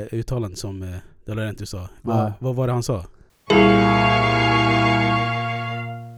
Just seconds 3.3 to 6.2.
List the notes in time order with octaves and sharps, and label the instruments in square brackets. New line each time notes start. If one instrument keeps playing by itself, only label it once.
[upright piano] C2 [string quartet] A#2 F5 [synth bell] G#4 [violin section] G#5 C#6